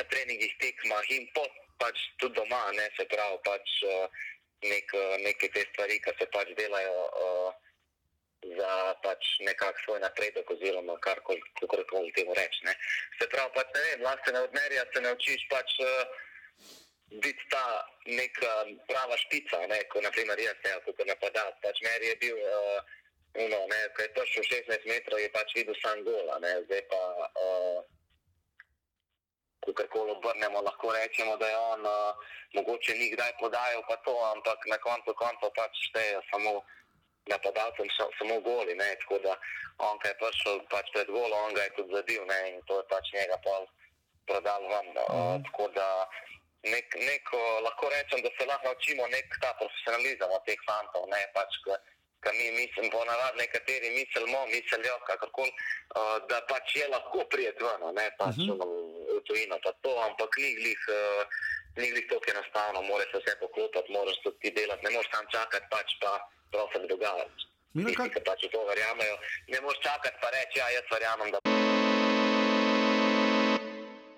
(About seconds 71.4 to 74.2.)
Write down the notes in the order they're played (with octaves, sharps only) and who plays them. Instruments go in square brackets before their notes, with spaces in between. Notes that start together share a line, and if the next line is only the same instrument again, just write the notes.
[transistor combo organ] A3 C4 D#4 B4 C#5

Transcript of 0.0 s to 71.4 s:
na treningih tekmah, in pot, pač tudi doma, ne se pravi, pač uh, nek, neke te stvari, ki se pač delajo uh, za pač nekakšen svoj napredek, oziroma kar koli temu reči. Se pravi, pač ne vem, lahko se ne odmerja, se naučiš pač. Uh, biti ta neka prava špica, ne, ko naprimer jaz, ne, kot napadalec. Pač meni je bil, uh, uno, ne, ko je prišel 16 metrov, je pač videl sam gola, ne, zdaj pa, uh, ko karkoli obrnemo, lahko rečemo, da je on uh, mogoče ni kdaj podajal pa to, ampak na koncu konca pač šteje samo napadalcem samo goli, ne, tako da on, ki je prišel pač pred golo, on ga je tudi zadil, ne, in to je pač njega pol prodal ven. Uh, tako da nek, neko, lahko rečem, da se lahko naučimo nek ta profesionalizem od teh fantov, ne pač, ker mi mislim, ponavadi nekateri mislimo, mislijo, kakorkoli, uh, da pač je lahko prijet ven, ne pač uh -huh. v tujino, pa to, ampak ni glih. Uh, Ni jih tako enostavno, moraš se vse poklopiti, moraš tudi delati, ne moreš tam čakati, pač pa prav se dogaja. Tisti, ki pač v to verjamejo, ne moreš čakati pa reči, ja, jaz verjamem, da